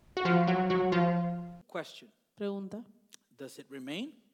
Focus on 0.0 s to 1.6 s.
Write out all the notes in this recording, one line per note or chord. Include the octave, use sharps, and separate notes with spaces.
F#4
F3 F4
F#3 F#4
F#3 F#4
F3 F4